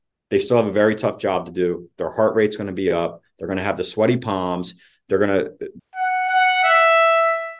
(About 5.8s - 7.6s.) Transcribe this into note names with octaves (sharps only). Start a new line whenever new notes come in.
F#5
F#5
E5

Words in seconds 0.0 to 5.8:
They still have a very tough job to do. Their heart rate's going to be up. They're going to have the sweaty palms. They're going to